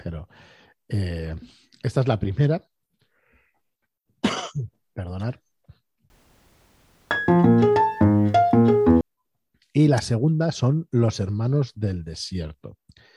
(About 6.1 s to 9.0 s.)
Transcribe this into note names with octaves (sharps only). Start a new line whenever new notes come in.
G#6
F3
A#2
G#4
A5
G#2
F5
A#2
G#4
E2